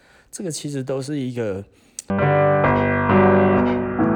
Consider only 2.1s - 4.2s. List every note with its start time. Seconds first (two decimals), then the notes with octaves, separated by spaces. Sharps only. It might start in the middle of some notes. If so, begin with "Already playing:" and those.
Already playing: G2
2.18 D3 G3
2.64 G1
3.09 G2 D3 F#3
3.54 B1
3.99 A2 E3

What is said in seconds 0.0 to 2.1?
这个其实都是一个